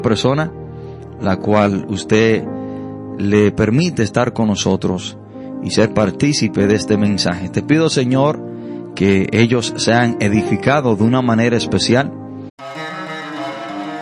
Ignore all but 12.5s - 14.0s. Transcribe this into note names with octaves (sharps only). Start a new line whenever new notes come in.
C3
D#3
F#3
D#3
D3
D3
C3
A2
G2
D#3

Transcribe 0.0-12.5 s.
persona la cual usted le permite estar con nosotros y ser partícipe de este mensaje. Te pido Señor que ellos sean edificados de una manera especial